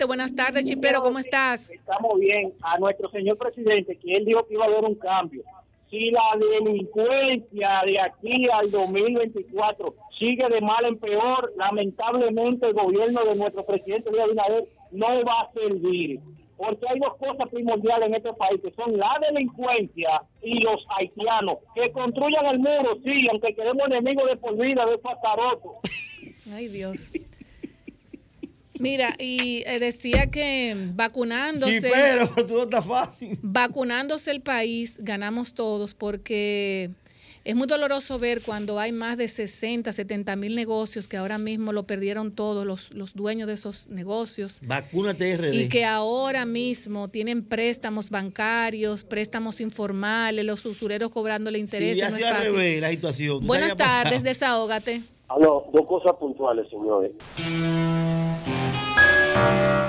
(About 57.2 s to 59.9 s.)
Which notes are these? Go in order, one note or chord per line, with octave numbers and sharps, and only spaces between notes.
E3
F2 C3
G#4
D4 F#4 G#6
C2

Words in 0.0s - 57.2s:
Buenas tardes, chipero, ¿cómo estás? Estamos bien. A nuestro señor presidente, que él dijo que iba a haber un cambio. Si la delincuencia de aquí al 2024 sigue de mal en peor, lamentablemente el gobierno de nuestro presidente Luis Abinader no va a servir. Porque hay dos cosas primordiales en este país, que son la delincuencia y los haitianos. Que construyan el muro, sí, aunque queremos enemigos de por vida de Pataroto. Ay, Dios. Mira, y eh, decía que vacunándose. Chipero, todo está fácil. Vacunándose el país, ganamos todos, porque Es muy doloroso ver cuando hay más de 60, 70 mil negocios que ahora mismo lo perdieron todos los, los dueños de esos negocios. Vacuna TRD. Y que ahora mismo tienen préstamos bancarios, préstamos informales, los usureros cobrándole intereses. Sí, ya no se es fácil. revés la situación. ¿Tú Buenas tardes, desahógate. Aló, dos cosas puntuales, señores.